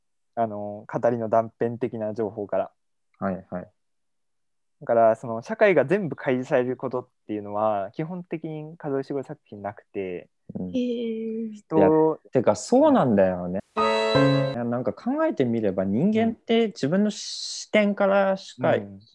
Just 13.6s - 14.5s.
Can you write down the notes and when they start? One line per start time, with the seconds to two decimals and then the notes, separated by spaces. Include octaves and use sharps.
13.77 A3 C#5 E5 A#5 D#6
14.15 C#3 C5